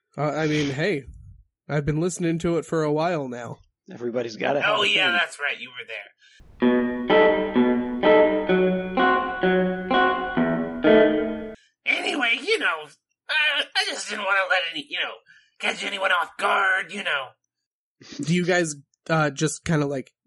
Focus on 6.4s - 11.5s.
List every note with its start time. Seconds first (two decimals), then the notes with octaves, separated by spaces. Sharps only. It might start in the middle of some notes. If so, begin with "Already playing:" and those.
6.62 B2
7.10 G3 D#4 A4
7.56 B2
8.03 G3 D#4 A4
8.49 F#3
8.97 C4 F#4
9.43 F#3
9.91 C4 F#4
10.37 E2
10.84 D#3 A3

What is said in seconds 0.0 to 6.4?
uh, I mean, hey, I've been listening to it for a while now. Everybody's got to have Oh, a yeah, thing. that's right. You were there.